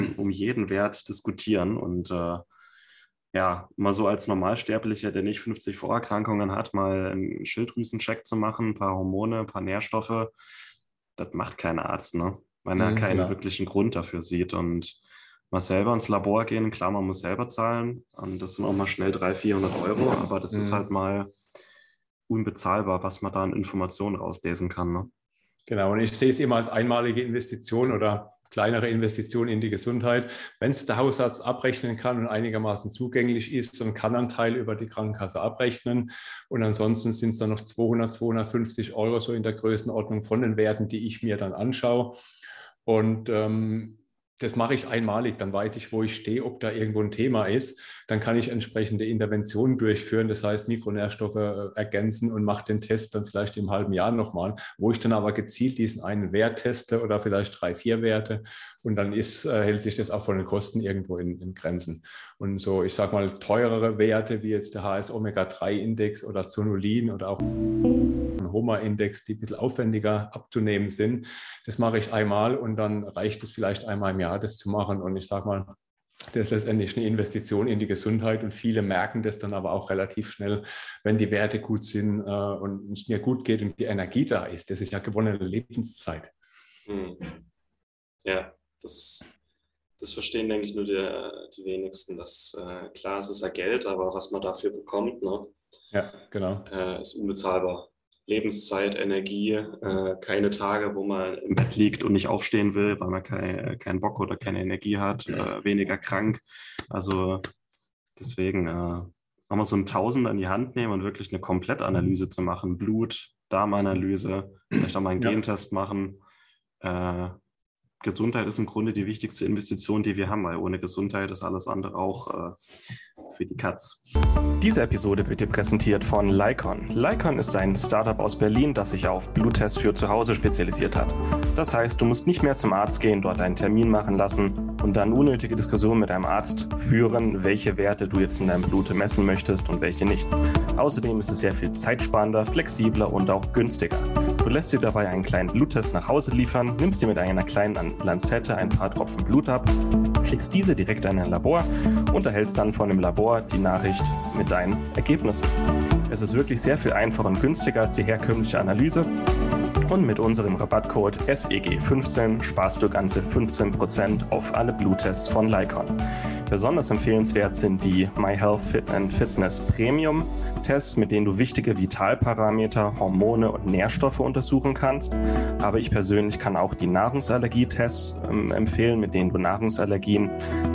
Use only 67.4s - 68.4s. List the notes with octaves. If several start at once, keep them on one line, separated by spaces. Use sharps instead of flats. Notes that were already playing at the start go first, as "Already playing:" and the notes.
Already playing: C2 B2 A3 D4 E4
B2
B3
C2 C4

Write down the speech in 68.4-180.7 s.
ein HOMA-Index, die ein bisschen aufwendiger abzunehmen sind, das mache ich einmal und dann reicht es vielleicht einmal im Jahr, das zu machen. Und ich sage mal, das ist letztendlich eine Investition in die Gesundheit und viele merken das dann aber auch relativ schnell, wenn die Werte gut sind äh, und es mir gut geht und die Energie da ist. Das ist ja gewonnene Lebenszeit. Hm. Ja, das, das verstehen, denke ich, nur die, die wenigsten. Das, äh, klar, es ist ja Geld, aber was man dafür bekommt, ne? Ja, genau. Äh, ist unbezahlbar. Lebenszeit, Energie, äh, keine Tage, wo man im Bett liegt und nicht aufstehen will, weil man keinen kein Bock oder keine Energie hat, äh, weniger krank. Also deswegen äh, haben wir so einen Tausender in die Hand nehmen und wirklich eine Komplettanalyse zu machen. Blut, Darmanalyse, vielleicht auch mal einen ja. Gentest machen. Äh, Gesundheit ist im Grunde die wichtigste Investition, die wir haben, weil ohne Gesundheit ist alles andere auch äh, für die Katz. Diese Episode wird dir präsentiert von Lycon. Lycon ist ein Startup aus Berlin, das sich auf Bluttests für zu Hause spezialisiert hat. Das heißt, du musst nicht mehr zum Arzt gehen, dort einen Termin machen lassen und dann unnötige Diskussionen mit deinem Arzt führen, welche Werte du jetzt in deinem Blut messen möchtest und welche nicht. Außerdem ist es sehr viel zeitsparender, flexibler und auch günstiger. Du lässt dir dabei einen kleinen Bluttest nach Hause liefern, nimmst dir mit einer kleinen Lanzette ein paar Tropfen Blut ab, schickst diese direkt an ein Labor und erhältst dann von dem Labor die Nachricht mit deinen Ergebnissen. Es ist wirklich sehr viel einfacher und günstiger als die herkömmliche Analyse und mit unserem Rabattcode SEG15 sparst du ganze 15% auf alle Bluttests von Lycon. Besonders empfehlenswert sind die My Health Fit and Fitness Premium Tests, mit denen du wichtige Vitalparameter, Hormone und Nährstoffe untersuchen kannst. Aber ich persönlich kann auch die Nahrungsallergietests ähm, empfehlen, mit denen du Nahrungsallergien